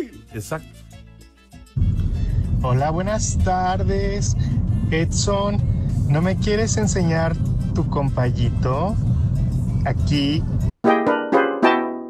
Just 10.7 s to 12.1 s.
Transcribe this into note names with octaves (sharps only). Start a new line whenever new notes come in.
A#3 E4 G4 G#4 D#5 G5
D4 A#4 B4
C#4 F4 G4 G#4 B4 C5
B3 E4 F#4 D#5 G5 A5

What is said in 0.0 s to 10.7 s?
Exacto. Hola, buenas tardes. Edson, ¿no me quieres enseñar tu compayito? Aquí